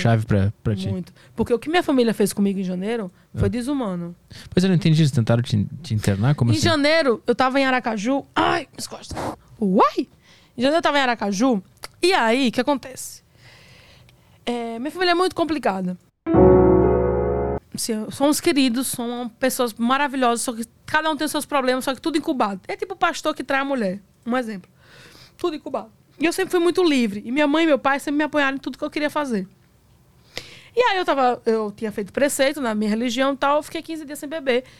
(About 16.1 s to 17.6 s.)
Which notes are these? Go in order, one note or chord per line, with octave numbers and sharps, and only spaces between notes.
E4
C#2 B2 F#3 C#4 F#4
E4
G#4 B4